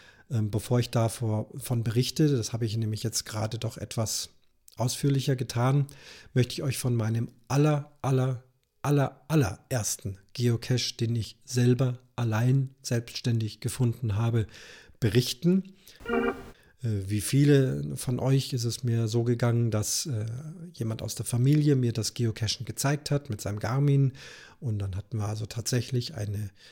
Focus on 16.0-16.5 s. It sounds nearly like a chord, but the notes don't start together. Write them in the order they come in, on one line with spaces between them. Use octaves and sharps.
A#4 A#3 G4 C4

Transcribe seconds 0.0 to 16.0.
Ähm, bevor ich davon berichte, das habe ich nämlich jetzt gerade doch etwas ausführlicher getan, möchte ich euch von meinem aller, aller, aller, allerersten Geocache, den ich selber allein selbstständig gefunden habe, berichten.